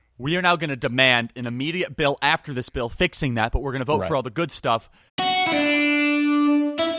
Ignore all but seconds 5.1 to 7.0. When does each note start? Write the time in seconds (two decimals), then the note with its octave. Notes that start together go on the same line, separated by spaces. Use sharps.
5.19 F#4
5.47 E4
5.52 D4
6.79 E4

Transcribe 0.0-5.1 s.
we are now going to demand an immediate bill after this bill fixing that, but we're going to vote Right. for all the good stuff.